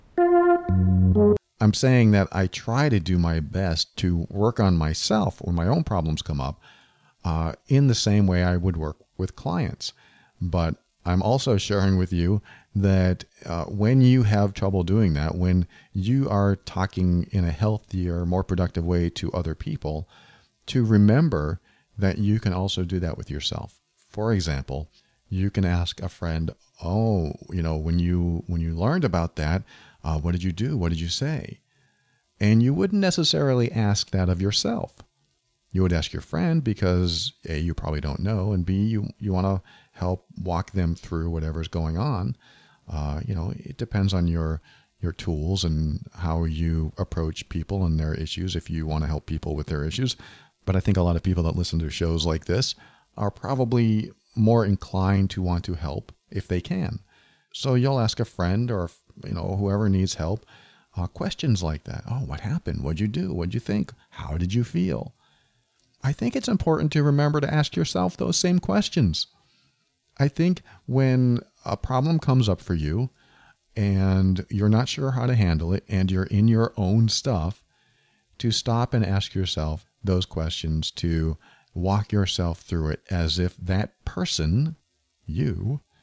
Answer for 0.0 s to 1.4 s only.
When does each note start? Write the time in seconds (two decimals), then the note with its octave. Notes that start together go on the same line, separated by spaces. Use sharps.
0.18 F4
0.69 F#2
1.15 G#3